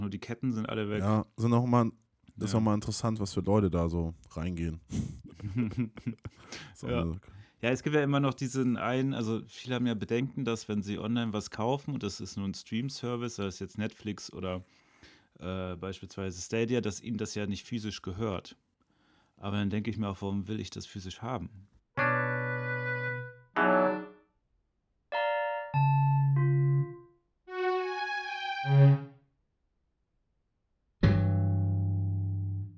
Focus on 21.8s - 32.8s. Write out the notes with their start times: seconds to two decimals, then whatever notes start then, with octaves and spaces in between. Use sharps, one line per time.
21.97 B2 C#4 D4 B4
23.56 B2 E3 F#3 D4 D#4 G#4
25.12 D5 F5 A#5
25.74 C#3 A5
26.36 F4
27.46 F#4
27.76 G#5
28.21 G5
28.63 C#3
31.03 G2 E3 F#3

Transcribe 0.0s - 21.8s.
Nur die Ketten sind alle weg. Ja, sind auch mal, das ist Ja. auch mal interessant, was für Leute da so reingehen. Ja. also, Ja, es gibt ja immer noch diesen einen, also viele haben ja Bedenken, dass wenn sie online was kaufen und das ist nur ein Stream-Service, sei es jetzt Netflix oder äh, beispielsweise Stadia, dass ihnen das ja nicht physisch gehört. Aber dann denke ich mir auch, warum will ich das physisch haben?